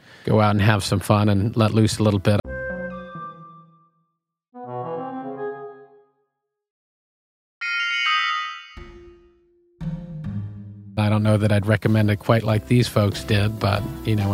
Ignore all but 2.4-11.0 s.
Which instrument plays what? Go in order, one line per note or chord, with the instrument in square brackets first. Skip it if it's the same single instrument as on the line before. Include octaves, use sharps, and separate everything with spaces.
[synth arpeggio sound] C2 [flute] C5
[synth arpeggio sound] F#3
[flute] D6 [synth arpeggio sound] D#6
[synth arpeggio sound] E3
[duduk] B3
B2
E3
C4
C4
C#3
G#4
[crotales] F6 A#6 C7 C#7 D#7
C7 F7
C#7 F7 F#7
D#6 E6 G6 B6 C#7 F#7
B6
[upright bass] F4
D#3 F3
G#2 G3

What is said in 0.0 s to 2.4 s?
go out and have some fun and let loose a little bit.